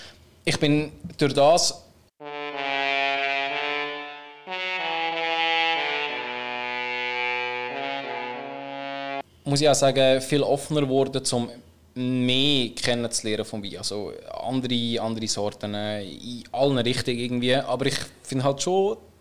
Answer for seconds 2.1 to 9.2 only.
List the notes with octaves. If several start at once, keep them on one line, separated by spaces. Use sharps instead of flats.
D3
C#3
C#3
D3
F#3
E3
E3
D3
B2
C#3
B2
C#3